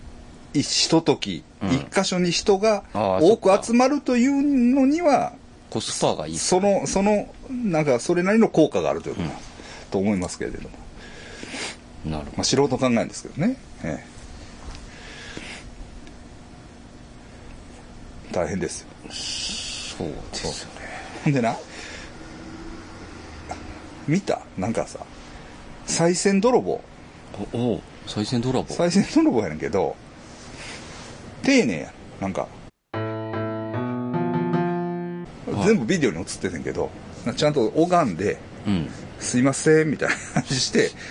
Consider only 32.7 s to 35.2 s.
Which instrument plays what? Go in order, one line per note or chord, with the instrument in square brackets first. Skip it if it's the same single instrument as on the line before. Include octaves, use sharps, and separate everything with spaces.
[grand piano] A2
A2
B2
F3
F3
F3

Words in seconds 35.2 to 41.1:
はい。全部ビデオに映っててんけどなちゃんと拝んでうん「すいません」みたいな感じして